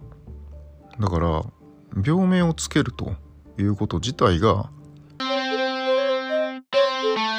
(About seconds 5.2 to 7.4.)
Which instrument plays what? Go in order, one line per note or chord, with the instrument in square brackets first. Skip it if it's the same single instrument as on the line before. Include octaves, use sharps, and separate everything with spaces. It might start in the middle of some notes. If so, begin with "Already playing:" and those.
Already playing: [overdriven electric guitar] C4
[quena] C#5
A4
C5
C5
C#5
C5
D#5
[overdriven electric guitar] C4 [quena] C#5
[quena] A4
[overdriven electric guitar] A3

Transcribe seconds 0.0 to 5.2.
だから病名をつけるということ自体が